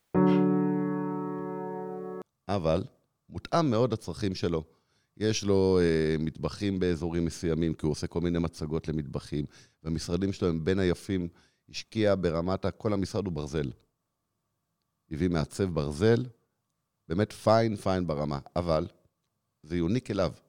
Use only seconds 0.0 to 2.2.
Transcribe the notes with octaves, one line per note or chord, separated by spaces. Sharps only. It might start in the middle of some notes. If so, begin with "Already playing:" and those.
D3 F#3